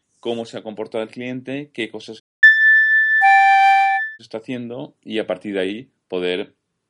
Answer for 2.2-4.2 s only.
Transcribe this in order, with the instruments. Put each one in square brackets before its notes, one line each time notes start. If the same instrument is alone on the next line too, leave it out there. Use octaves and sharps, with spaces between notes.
[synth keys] A6
[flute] G5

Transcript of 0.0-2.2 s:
cómo se ha comportado el cliente, qué cosas